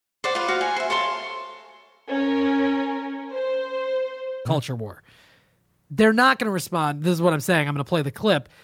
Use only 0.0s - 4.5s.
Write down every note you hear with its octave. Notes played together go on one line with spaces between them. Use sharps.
C5 D5 F#5
F4 B4
F#4 C5 F5
G#5
C5 E5
A4 C#5 F5 C6
C#4 A#4
C5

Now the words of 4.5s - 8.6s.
culture war. They're not going to respond. This is what I'm saying. I'm going to play the clip.